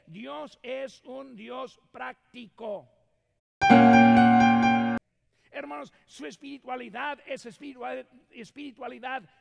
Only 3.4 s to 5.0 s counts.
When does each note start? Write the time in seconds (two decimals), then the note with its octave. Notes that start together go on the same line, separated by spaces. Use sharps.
3.62 G5
3.70 A#2 A#3 C#4 F#5
3.93 G5
4.17 F#5
4.40 G5
4.63 G5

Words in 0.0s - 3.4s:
Dios es un Dios práctico.